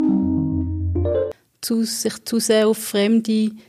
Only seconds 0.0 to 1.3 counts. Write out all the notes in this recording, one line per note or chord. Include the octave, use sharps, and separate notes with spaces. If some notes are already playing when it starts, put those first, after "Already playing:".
Already playing: C4 D#4
G3
F2
D#3
F2
F2
F2
F2 D4 F4
A#4 D5
A4 C5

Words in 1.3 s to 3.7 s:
zu, sich zu sehr auf fremde